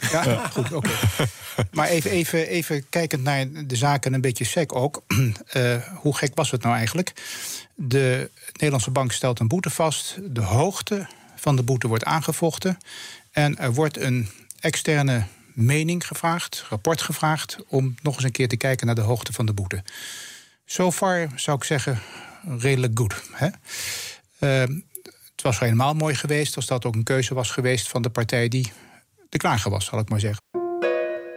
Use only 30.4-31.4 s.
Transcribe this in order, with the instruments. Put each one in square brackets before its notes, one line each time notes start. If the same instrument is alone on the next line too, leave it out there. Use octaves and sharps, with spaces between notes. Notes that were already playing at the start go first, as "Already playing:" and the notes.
[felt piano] F4
[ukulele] B4 C#5 D#5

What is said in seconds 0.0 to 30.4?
Ja, goed, oké. Maar even, even, even kijkend naar de zaken, een beetje sec ook. Eh, hoe gek was het nou eigenlijk? De Nederlandse bank stelt een boete vast. De hoogte van de boete wordt aangevochten. En er wordt een externe mening gevraagd, rapport gevraagd... om nog eens een keer te kijken naar de hoogte van de boete. So far zou ik zeggen, redelijk goed. Uh, het was helemaal mooi geweest als dat ook een keuze was geweest van de partij die de klager was, zal ik maar zeggen.